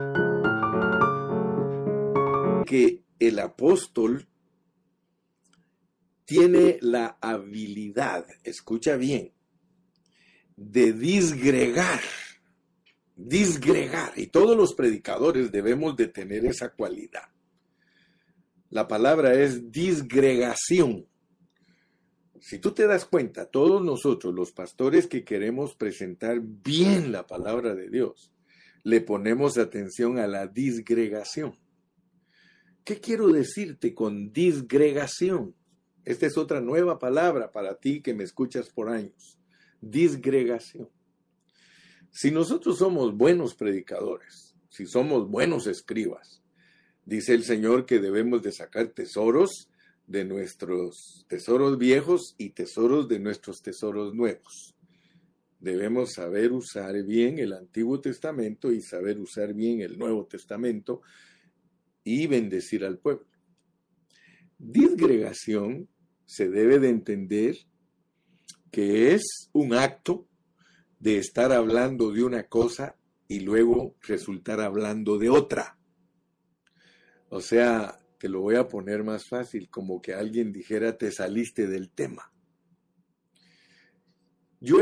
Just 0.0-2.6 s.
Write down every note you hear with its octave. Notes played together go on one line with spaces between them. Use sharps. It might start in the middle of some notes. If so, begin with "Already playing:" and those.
Already playing: C#3 F#6
F3 G#3 F#6
A2 F6
D6
F#3 A3
F6
F6
C#3 D6
F#3 A3
C#3
G#3
C#3 C#6
C#6
D6
F#3 A3